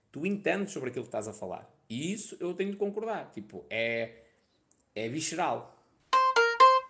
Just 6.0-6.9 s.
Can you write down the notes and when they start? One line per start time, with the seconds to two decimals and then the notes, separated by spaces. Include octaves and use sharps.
6.13 C5
6.36 A#4
6.60 C5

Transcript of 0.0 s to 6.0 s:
tu entendes sobre aquilo que estás a falar. E isso eu tenho de concordar. Tipo, é, é visceral.